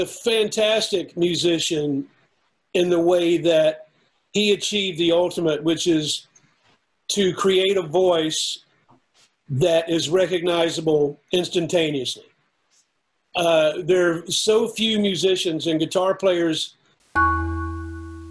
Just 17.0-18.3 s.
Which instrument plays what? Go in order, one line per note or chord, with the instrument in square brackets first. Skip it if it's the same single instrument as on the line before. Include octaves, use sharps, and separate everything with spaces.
[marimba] E2 C#6 F#6